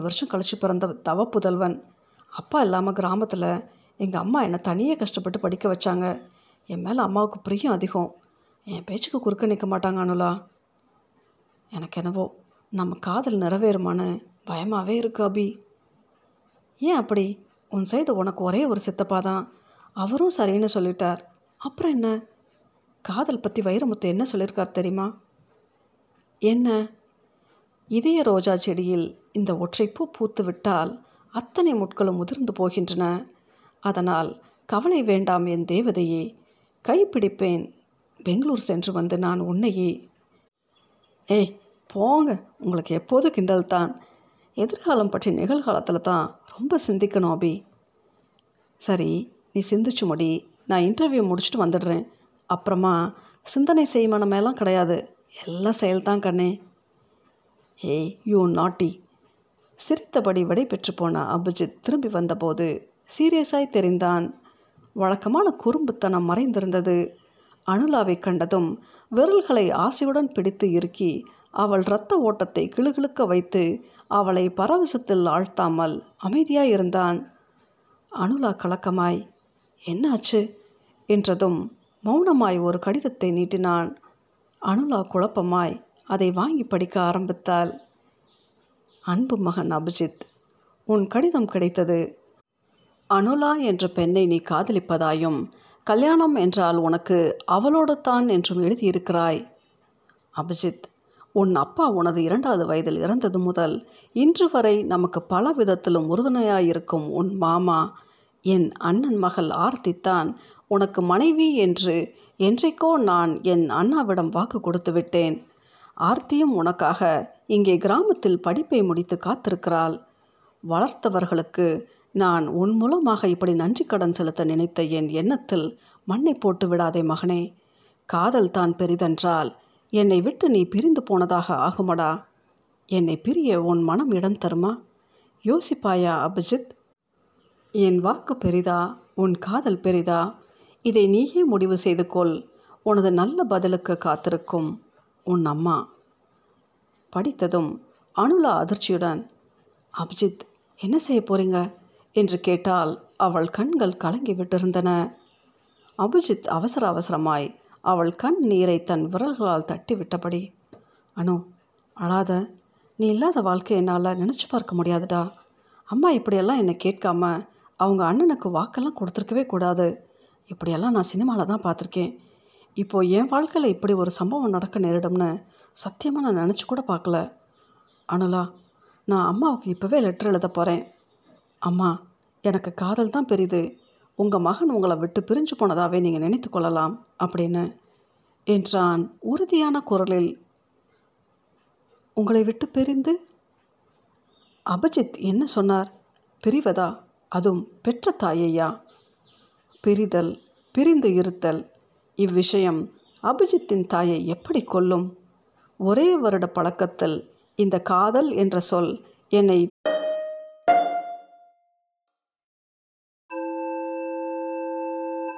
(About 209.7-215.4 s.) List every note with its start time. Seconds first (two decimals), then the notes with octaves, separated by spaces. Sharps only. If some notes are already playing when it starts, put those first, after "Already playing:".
209.86 D#5
210.68 F5
213.31 E4 C5 A5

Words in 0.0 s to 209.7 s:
வருஷம் கழித்து பிறந்த தவ புதல்வன். அப்பா இல்லாமல் கிராமத்தில் எங்கள் அம்மா என்னை தனியே கஷ்டப்பட்டு படிக்க வச்சாங்க. என் மேலே அம்மாவுக்கு பிரியம் அதிகம். என் பேச்சுக்கு குறுக்க நிற்க மாட்டாங்க அனுலா. எனக்கு என்னவோ நம்ம காதல் நிறைவேறுமான்னு பயமாகவே இருக்கு அபி. ஏன் அப்படி? உன் சைடு உனக்கு ஒரே ஒரு சித்தப்பா தான் அவரும் சரின்னு சொல்லிட்டார். அப்புறம் என்ன? காதல் பற்றி வைரமுத்து என்ன சொல்லியிருக்கார் தெரியுமா? என்ன? இதய ரோஜா செடியில் இந்த ஒற்றைப்பூ பூத்து விட்டால் அத்தனை முட்களும் உதிர்ந்து போகின்றன. அதனால் கவலை வேண்டாம் என் தேவதையே கைப்பிடிப்பேன் பெங்களூர் சென்று வந்து நான் உன்னையே. ஏய் போங்க. உங்களுக்கு எப்போதும் கிண்டல் தான்? எதிர்காலம் பற்றி நிகழ்காலத்தில் தான் ரொம்ப சிந்திக்கணும் அபி. சரி நீ சிந்திச்சு முடி. நான் இன்டர்வியூ முடிச்சுட்டு வந்துடுறேன். அப்புறமா சிந்தனை செய்மனமேலாம் கிடையாது. எல்லாம் செயல்தான் கண்ணே. ஏய் யூ நாட்டி. சிரித்தபடி விடை பெற்று போன அபிஜித் திரும்பி வந்தபோது சீரியஸாய் தெரிந்தான். வழக்கமான குறும்புத்தனம் மறைந்திருந்தது. அனுலாவை கண்டதும் விரல்களை ஆசையுடன் பிடித்து இறுக்கி அவள் இரத்த ஓட்டத்தை கிளுகிழுக்க வைத்து அவளை பரவசத்தில் ஆழ்த்தாமல் அமைதியாயிருந்தான் அனுலா கலக்கமாய். என்னாச்சு? என்றதும் மௌனமாய் ஒரு கடிதத்தை நீட்டினான். அனுலா குழப்பமாய் அதை வாங்கி படிக்க ஆரம்பித்தாள். அன்பு மகன் அபிஜித் உன் கடிதம் கிடைத்தது. அனுலா என்ற பெண்ணை நீ காதலிப்பதாயும் கல்யாணம் என்றால் உனக்கு அவளோடத்தான் என்றும் எழுதியிருக்கிறாய். அபிஜித் உன் அப்பா உனது இரண்டாவது வயதில் இறந்தது முதல் இன்று வரை நமக்கு பல விதத்திலும் உறுதுணையாயிருக்கும் உன் மாமா என் அண்ணன் மகள் ஆர்த்தித்தான் உனக்கு மனைவி என்று என்றைக்கோ நான் என் அண்ணாவிடம் வாக்கு கொடுத்து விட்டேன். ஆர்த்தியும் உனக்காக இங்கே கிராமத்தில் படிப்பை முடித்து காத்திருக்கிறாள். வளர்த்தவர்களுக்கு நான் உன் மூலமாக இப்படி நன்றி கடன் செலுத்த நினைத்த என் எண்ணத்தில் மண்ணை போட்டு விடாதே மகனே. காதல் தான் பெரிதென்றால் என்னை விட்டு நீ பிரிந்து போனதாக ஆகுமடா? என்னை பிரிய உன் மனம் இடம் தருமா? யோசிப்பாயா அபிஜித்? என் வாக்கு பெரிதா? உன் காதல் பெரிதா? இதை நீயே முடிவு செய்து கொள் உனது நல்ல பதிலுக்கு காத்திருக்கும். உன் அம்மா. படித்ததும் அனுலா அதிர்ச்சியுடன் அபிஜித் என்ன செய்ய போறீங்க? என்று கேட்டால் அவள் கண்கள் கலங்கி விட்டிருந்தன. அபிஜித் அவசர அவசரமாய் அவள் கண் நீரை தன் விரல்களால் தட்டி விட்டபடி அனு அழாத. நீ இல்லாத வாழ்க்கை என்னால் நினச்சி பார்க்க முடியாதுடா. அம்மா இப்படியெல்லாம் என்னை கேட்காம அவங்க அண்ணனுக்கு வாக்கெல்லாம் கொடுத்துருக்கவே கூடாது. இப்படியெல்லாம் நான் சினிமாவில் தான் பார்த்துருக்கேன். இப்போது என் வாழ்க்கையில் இப்படி ஒரு சம்பவம் நடக்க நேரிடும்னு சத்தியமாக நான் நினச்சி கூட பார்க்கல. அனுலா நான் அம்மாவுக்கு இப்போவே லெட்டர் எழுத போகிறேன் அம்மா எனக்கு காதல் தான் பெரியுது உங்கள் மகன் உங்களை விட்டு பிரிஞ்சு போனதாகவே நீங்கள் நினைத்து கொள்ளலாம் அப்படின்னு. என்றான் உறுதியான குரலில் உங்களை விட்டு பிரிந்து? அபிஜித் என்ன சொன்னார்? பிரிவதா? அதுவும் பெற்ற தாயையா? பிரிதல் பிரிந்து இருத்தல். இவ்விஷயம் அபிஜித்தின் தாயை எப்படி கொல்லும்? ஒரே வருட பழக்கத்தில் இந்த காதல் என்ற சொல் என்னை